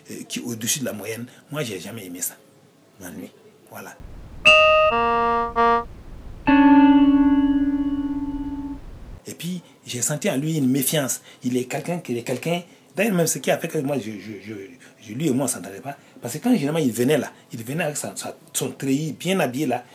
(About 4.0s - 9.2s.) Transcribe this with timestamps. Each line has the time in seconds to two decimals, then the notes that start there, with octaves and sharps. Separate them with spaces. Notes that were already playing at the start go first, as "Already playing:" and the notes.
4.46 D#5 E7 F7
4.91 A#3
5.56 A#3
6.47 C#4 D4 A5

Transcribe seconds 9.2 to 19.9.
Et puis, j'ai senti en lui une méfiance. Il est quelqu'un qui est quelqu'un. D'ailleurs, même ce qui a fait que moi, je, je, je, lui et moi, on ne s'entendait pas. Parce que quand généralement il venait là, il venait avec son treillis bien habillé là,